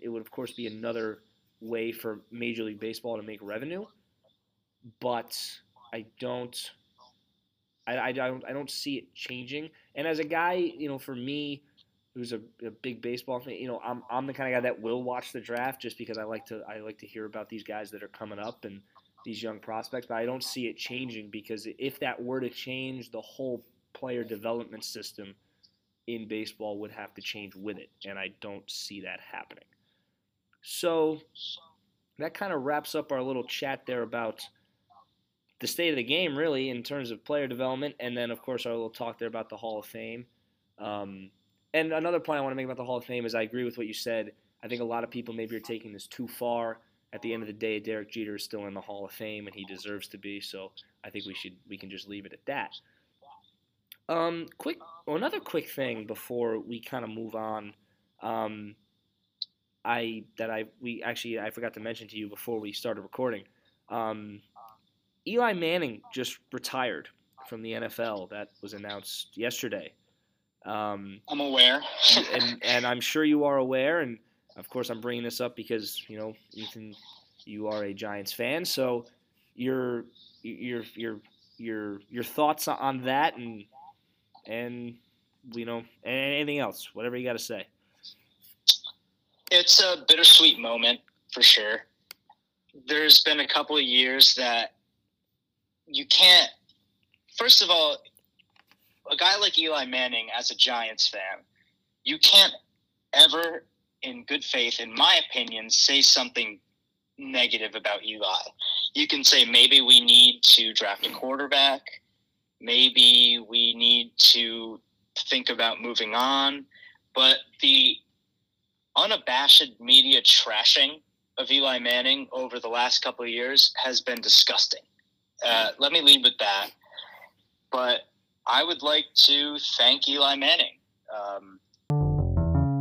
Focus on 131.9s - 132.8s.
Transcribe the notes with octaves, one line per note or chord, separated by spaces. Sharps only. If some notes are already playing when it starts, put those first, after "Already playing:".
Already playing: D3
F1
F1
E2
C#3